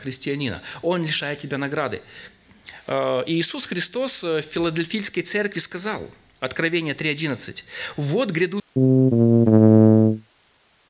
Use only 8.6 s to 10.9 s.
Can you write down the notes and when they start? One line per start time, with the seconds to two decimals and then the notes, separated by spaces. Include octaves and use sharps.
8.76 C3
9.11 A#2
9.46 A2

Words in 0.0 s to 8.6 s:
христианина. Он лишает тебя награды. Э, Иисус Христос в Филадельфийской церкви сказал, Откровение 3.11, «Вот гряду